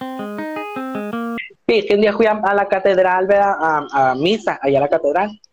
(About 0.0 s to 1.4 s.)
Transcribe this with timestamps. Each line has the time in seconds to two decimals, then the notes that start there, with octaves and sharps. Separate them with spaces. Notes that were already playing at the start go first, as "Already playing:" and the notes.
0.01 C4
0.19 G#3
0.38 D#4
0.56 G#4
0.76 C4
0.95 G#3
1.13 A#3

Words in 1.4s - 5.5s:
Sí, que un día fui a, la catedral, ¿verdad? A, misa, allá a la catedral.